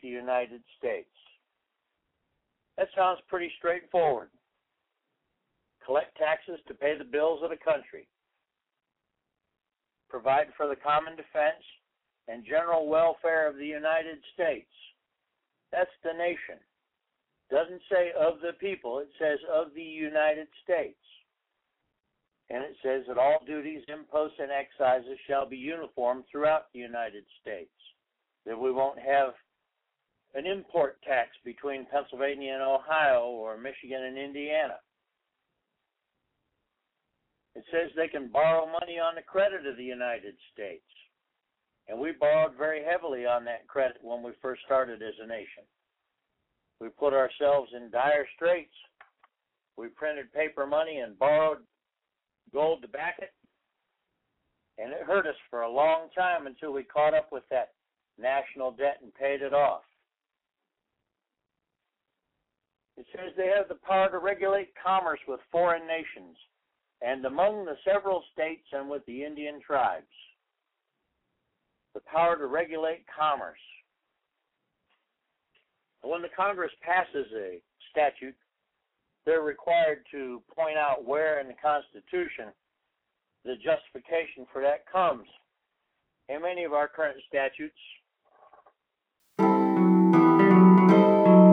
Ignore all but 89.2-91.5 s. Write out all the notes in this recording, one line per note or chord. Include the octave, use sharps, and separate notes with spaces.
G3 C4 E4 A4
F#3
E3 B3 E4 G4
G3
F#3
F#3
G3 E4 A4 C5 D#5
F#3